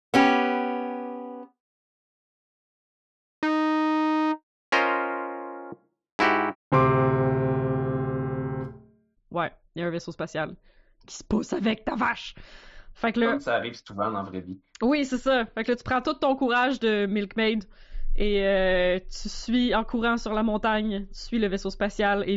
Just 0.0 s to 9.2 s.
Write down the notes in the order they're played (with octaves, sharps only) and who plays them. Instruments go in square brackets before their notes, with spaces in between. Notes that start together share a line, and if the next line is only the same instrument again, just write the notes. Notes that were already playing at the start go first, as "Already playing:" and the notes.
[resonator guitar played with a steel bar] B3 C#4 G4
[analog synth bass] D#4
[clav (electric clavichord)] C#4 F4 A#4 C5 D#5
G#2 E4 F#4 G4
[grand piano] D1 C3 C6 D6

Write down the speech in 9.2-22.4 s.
ouais, il y a un vaisseau spatial qui se pousse avec ta vache. Fait que là, Comme ça arrive souvent dans la vraie vie. oui, c'est ça. Fait que là, tu prends tout ton courage de Milkmaid et euh, tu suis en courant sur la montagne, tu suis le vaisseau spatial et